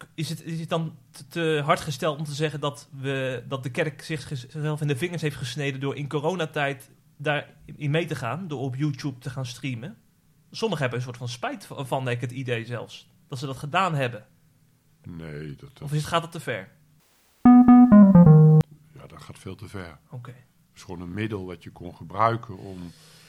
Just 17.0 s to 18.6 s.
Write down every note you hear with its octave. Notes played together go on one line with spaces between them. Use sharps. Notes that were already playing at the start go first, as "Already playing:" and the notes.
B3
B3
G#3
G3
F3
D#3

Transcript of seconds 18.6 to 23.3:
ja, dat gaat veel te ver. Oké. Het is gewoon een middel wat je kon gebruiken om